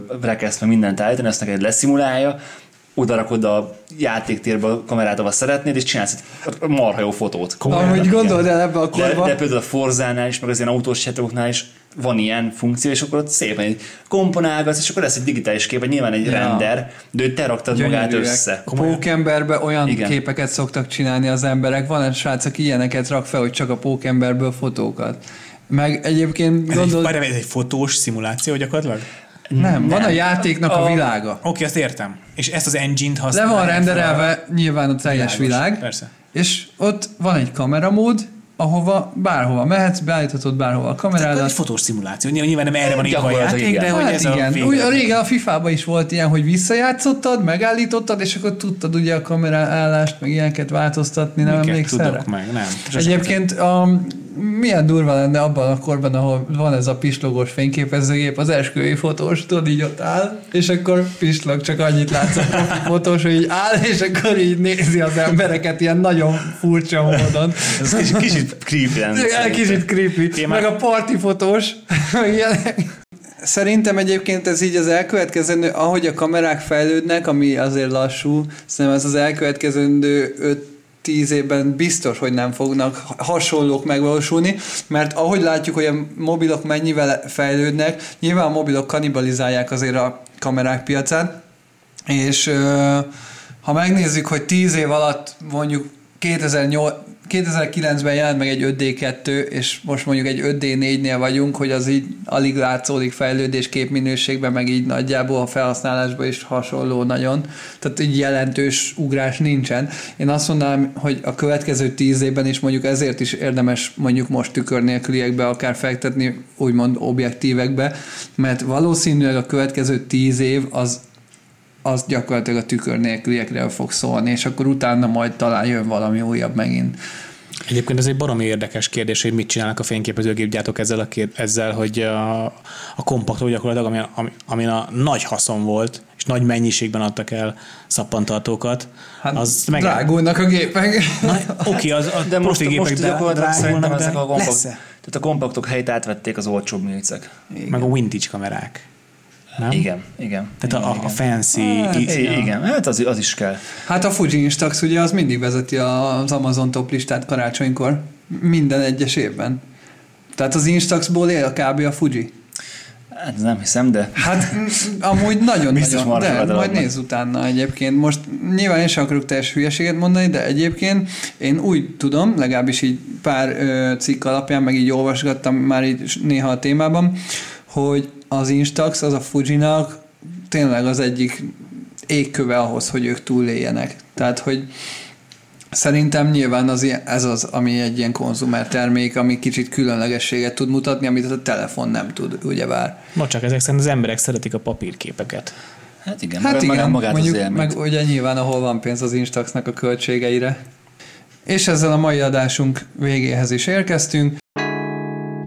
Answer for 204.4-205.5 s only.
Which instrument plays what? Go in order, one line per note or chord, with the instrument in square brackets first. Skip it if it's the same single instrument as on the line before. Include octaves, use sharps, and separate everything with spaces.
[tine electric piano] D3 G#3 E4 F#4 G#5 B6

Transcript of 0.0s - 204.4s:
rekeszt, meg mindent állítani, ezt neked leszimulálja, oda rakod a játéktérbe a kamerát, ahol szeretnéd, és csinálsz egy marha jó fotót. Ahogy gondold el ebbe a De, korba. de például a Forzánál is, meg az ilyen autós játékoknál is van ilyen funkció, és akkor ott szépen egy komponálgatsz, és akkor lesz egy digitális kép, vagy nyilván egy Ja. render, de ő te raktad magát össze. A pókemberbe olyan Igen. Képeket szoktak csinálni az emberek. Van egy srác, aki ilyeneket rak fel, hogy csak a pókemberből fotókat. Meg egyébként Ez egy, ez egy fotós szimuláció gyakorlatilag? nem, van a játéknak a, A- világa. Oké, azt értem. És ezt az engine-t Le használják van fel. renderelve nyilván a teljes Világos, világ, persze. és ott van egy kameramód, ahova bárhova mehetsz, beállíthatod bárhova a kamerádat. egy fotós szimuláció. Nyilván nem erre van írva a játék, igen. de hogy Hát ez igen, a Úgy, a vége. régen a FIFA-ban is volt ilyen, hogy visszajátszottad, megállítottad, és akkor tudtad ugye a kamerállást, meg ilyeneket változtatni, nem Miket emlékszel tudok rá? meg, nem. Egyébként um, milyen durva lenne abban a korban, ahol van ez a pislogós fényképezőgép, az esküvői fotós, tudod, így ott áll, és akkor pislog, csak annyit látsz a fotós, hogy így áll, és akkor így nézi az embereket ilyen nagyon furcsa módon. Ez kicsit, kicsit creepy Igen. Kicsit creepy. Én Meg a party fotós. meg ilyenek. Szerintem egyébként ez így az elkövetkezendő, ahogy a kamerák fejlődnek, ami azért lassú, szerintem ez az elkövetkezendő 5-10 évben biztos, hogy nem fognak hasonlók megvalósulni, mert ahogy látjuk, hogy a mobilok mennyivel fejlődnek, nyilván a mobilok kannibalizálják azért a kamerák piacát, és ha megnézzük, hogy 10 év alatt mondjuk 2008 2009-ben jelent meg egy 5D2, és most mondjuk egy 5D4-nél vagyunk, hogy az így alig látszódik fejlődés képminőségben, meg így nagyjából a felhasználásban is hasonló nagyon. Tehát így jelentős ugrás nincsen. Én azt mondanám, hogy a következő tíz évben is mondjuk ezért is érdemes mondjuk most tükör nélküliekbe akár fektetni, úgymond objektívekbe, mert valószínűleg a következő tíz év az az gyakorlatilag a tükör nélküliekről fog szólni, és akkor utána majd talán jön valami újabb megint. Egyébként ez egy baromi érdekes kérdés, hogy mit csinálnak a fényképezőgépgyártók ezzel, a kér, ezzel hogy a, a kompaktor gyakorlatilag, ami, ami, ami a nagy haszon volt, és nagy mennyiségben adtak el szappantartókat, Hát az meg... Drágulnak a gépek. Na, oké, az a De most, profi most gépek gyakorlatilag szerintem drágulnak, ezek a de kompakt, lesz tehát a kompaktok helyét átvették az olcsóbb műcek. Meg a vintage kamerák. Nem? Igen, igen. Tehát igen, a, a fancy... Hát, i- igen. igen, hát az, az is kell. Hát a Fuji Instax ugye az mindig vezeti az Amazon top listát karácsonykor. Minden egyes évben. Tehát az Instaxból él kb. a Fuji. Hát nem hiszem, de Hát amúgy nagyon Biztos nagyon, marha de majd van. nézz utána egyébként. Most nyilván én sem akarok teljes hülyeséget mondani, de egyébként én úgy tudom, legalábbis így pár ö, cikk alapján, meg így olvasgattam már így néha a témában, hogy az Instax, az a Fujinak tényleg az egyik égköve ahhoz, hogy ők túléljenek. Tehát, hogy Szerintem nyilván az, ez az, ami egy ilyen konzumer termék, ami kicsit különlegességet tud mutatni, amit a telefon nem tud, ugyebár. No, csak ezek szerint az emberek szeretik a papírképeket. hát igen, Hát igen, meg magát mondjuk, az élményt. meg ugye nyilván ahol van pénz az Instaxnak a költségeire. És ezzel a mai adásunk végéhez is érkeztünk.